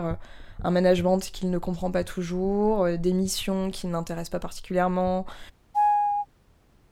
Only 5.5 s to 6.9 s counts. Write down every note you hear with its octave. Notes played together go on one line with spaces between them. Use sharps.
G#5